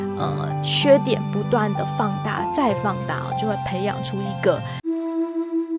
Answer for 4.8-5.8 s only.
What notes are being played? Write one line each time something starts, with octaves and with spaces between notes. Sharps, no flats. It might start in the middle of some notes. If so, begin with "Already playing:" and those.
E4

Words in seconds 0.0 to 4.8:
呃缺点不断的放大，再放大哦，就会培养出一个